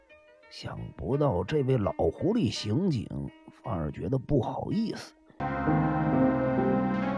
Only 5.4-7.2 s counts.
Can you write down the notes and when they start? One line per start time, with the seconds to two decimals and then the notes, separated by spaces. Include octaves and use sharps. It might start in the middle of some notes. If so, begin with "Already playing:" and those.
Already playing: C#2 C4
5.67 D#3
6.13 C3
6.58 G3
6.94 C4
7.02 C#4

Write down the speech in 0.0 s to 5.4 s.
想不到这位老狐狸刑警。”反而觉得不好意思，